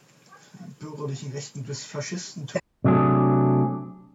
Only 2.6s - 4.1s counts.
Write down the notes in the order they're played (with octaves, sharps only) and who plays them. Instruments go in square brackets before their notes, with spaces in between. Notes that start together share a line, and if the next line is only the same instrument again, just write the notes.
[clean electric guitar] C3 F#3 A3 D4 G#4